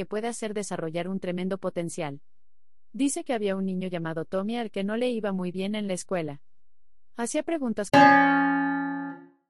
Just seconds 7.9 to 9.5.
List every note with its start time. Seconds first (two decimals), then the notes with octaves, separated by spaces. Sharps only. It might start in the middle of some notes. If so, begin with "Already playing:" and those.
7.93 F3 C#4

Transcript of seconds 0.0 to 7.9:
puede hacer desarrollar un tremendo potencial. Dice que había un niño llamado Tommy al que no le iba muy bien en la escuela. Hacía preguntas